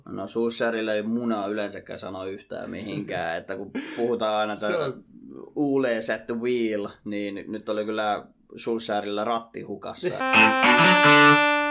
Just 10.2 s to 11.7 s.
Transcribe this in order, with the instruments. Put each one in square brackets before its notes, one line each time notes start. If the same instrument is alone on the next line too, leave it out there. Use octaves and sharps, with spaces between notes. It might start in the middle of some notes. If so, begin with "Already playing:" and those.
Already playing: [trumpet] C4
[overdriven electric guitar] A2
[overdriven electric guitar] B2 [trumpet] D4
[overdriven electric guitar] E3
F#3
D3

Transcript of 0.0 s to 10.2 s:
No Sulsharille ei munaa yleensäkään sano yhtään mihinkään, että kun puhutaan aina, että Ulees at the wheel, niin nyt oli kyllä Sulsjärillä ratti hukassa.